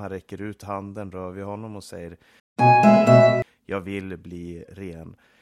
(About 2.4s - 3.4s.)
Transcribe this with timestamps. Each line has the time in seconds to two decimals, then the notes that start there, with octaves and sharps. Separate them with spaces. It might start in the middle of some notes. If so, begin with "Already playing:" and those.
2.58 B2 G#5
2.83 G#3 B3 E5
3.06 B2 E5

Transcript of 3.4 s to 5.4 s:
jag vill bli ren.